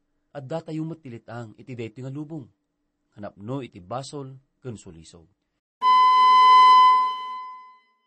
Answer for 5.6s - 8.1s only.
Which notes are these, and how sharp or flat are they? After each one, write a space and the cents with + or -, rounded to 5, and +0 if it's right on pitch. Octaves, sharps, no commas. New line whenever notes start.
B5 +45